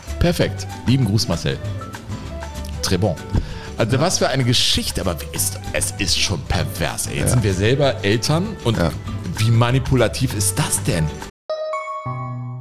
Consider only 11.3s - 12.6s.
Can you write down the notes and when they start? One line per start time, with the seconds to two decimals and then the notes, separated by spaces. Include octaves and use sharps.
11.50 D#5
11.73 C#6
12.06 B2